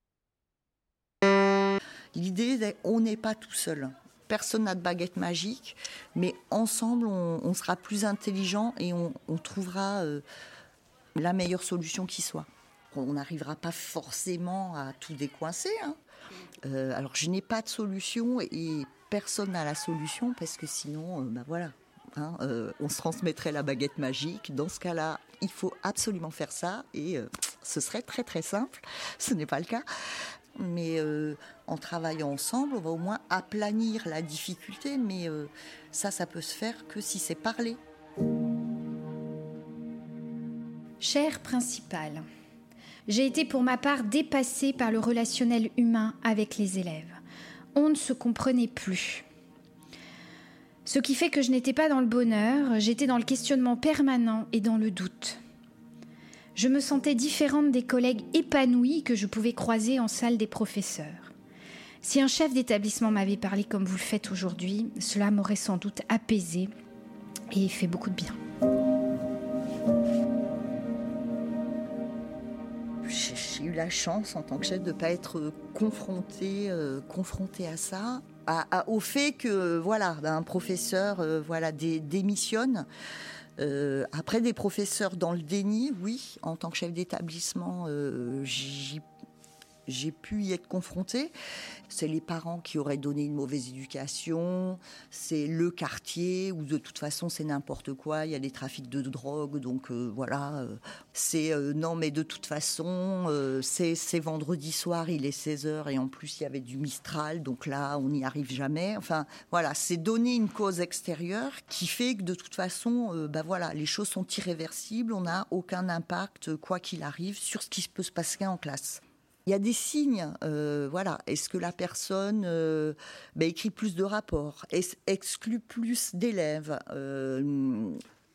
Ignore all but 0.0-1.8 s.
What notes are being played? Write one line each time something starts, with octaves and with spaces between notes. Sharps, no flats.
G3